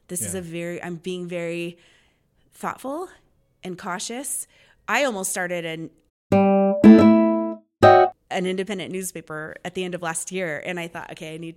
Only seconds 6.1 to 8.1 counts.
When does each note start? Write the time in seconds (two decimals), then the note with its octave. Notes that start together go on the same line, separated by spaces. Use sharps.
6.32 G3
6.84 A3 E4
6.98 E4 E5
7.83 F#4 C#5 D#5 E5 G5